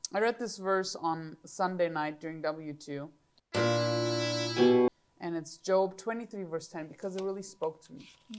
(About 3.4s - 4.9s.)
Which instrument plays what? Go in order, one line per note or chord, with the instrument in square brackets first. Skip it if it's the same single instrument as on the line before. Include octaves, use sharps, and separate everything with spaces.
[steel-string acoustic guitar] A#2 [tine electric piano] D4 F4 [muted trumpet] E4
[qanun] B2 G3 G#5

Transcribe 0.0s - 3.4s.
I read this verse on Sunday night during W2,